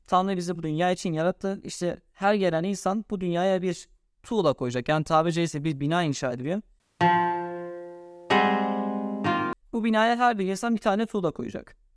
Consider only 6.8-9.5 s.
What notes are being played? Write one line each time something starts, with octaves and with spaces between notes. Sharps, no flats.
F3 C5
G3 G#3 C4 F#5
D#3 A#3 F4